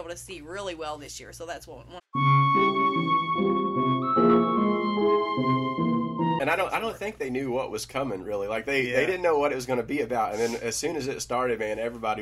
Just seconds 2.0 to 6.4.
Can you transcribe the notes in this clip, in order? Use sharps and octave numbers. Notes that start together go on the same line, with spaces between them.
C#3 C#6
G3 C#4 E4 G4
E3
G3 C4 F4
C3 C#6
E6
F3 A#3 E4 G#4
C#6
G#3 C6
E4 G#4
C3
E3 A#3
E3 A#5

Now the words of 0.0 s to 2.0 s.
able to see really well this year. So that's what. one